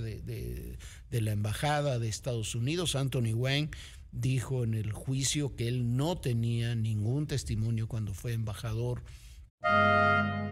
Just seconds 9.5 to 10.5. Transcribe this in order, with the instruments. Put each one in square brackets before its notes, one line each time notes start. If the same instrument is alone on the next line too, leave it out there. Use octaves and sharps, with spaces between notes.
[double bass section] G1 G#3 [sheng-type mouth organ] D#5 F5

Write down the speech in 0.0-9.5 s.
de, de- de la Embajada de Estados Unidos. Anthony Wayne dijo en el juicio que él no tenía ningún testimonio cuando fue embajador,